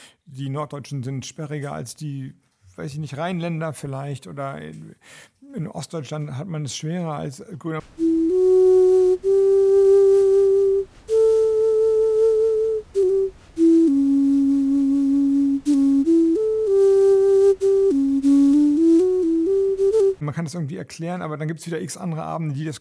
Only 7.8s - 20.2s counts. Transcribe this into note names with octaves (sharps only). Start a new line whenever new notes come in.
E4
F#4
G4
A4
G4
F#4
G4
E4
C#4
D4
C#4
E4
A4
G4
G4
C#4
C#4
D4
E4
F#4
E4
G4
G4
A4
G4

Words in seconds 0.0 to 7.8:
die Norddeutschen sind sperriger als die weiß ich nicht, Rheinländer vielleicht oder in Ostdeutschland hat man es schwerer als Grüner.